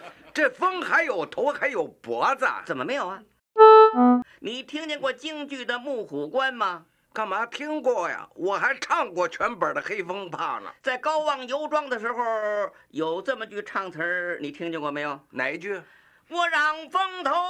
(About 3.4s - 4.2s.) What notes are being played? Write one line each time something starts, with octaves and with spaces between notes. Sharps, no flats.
A4
B3